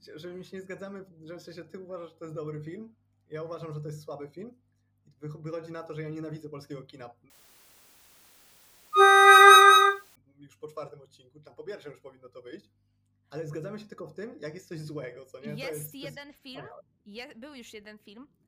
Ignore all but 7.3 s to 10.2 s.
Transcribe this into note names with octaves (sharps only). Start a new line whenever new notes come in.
G4 D#6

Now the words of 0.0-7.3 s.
że my się nie zgadzamy, że w sensie ty uważasz, że to jest dobry film, ja uważam, że to jest słaby film. Wychodzi na to, że ja nienawidzę polskiego kina